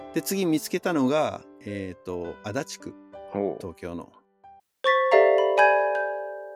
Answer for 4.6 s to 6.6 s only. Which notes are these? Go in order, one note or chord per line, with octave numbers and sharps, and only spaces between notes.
C5 C#6 A6 B6
G4 A4 D5 E5 F5 A#5
B5
D5 G#5 B5 G6 G#6
G6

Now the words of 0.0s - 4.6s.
で、次見つけたのが、えっ、と、足立区。東京の。